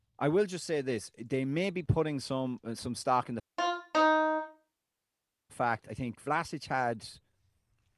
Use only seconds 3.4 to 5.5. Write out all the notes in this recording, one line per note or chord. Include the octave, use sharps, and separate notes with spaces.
F4
D#4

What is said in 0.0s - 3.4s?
I will just say this: they may be putting some uh, some stock in the